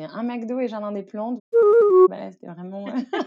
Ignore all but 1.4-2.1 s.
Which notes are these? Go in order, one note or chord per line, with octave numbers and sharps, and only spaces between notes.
A#4
G#4
A#4
G#4
F#4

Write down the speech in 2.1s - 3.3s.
Bah, c'était vraiment